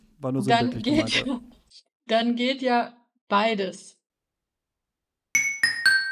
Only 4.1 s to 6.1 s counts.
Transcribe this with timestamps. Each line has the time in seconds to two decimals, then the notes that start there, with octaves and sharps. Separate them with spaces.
5.35 C#7
5.63 A#6
5.86 G6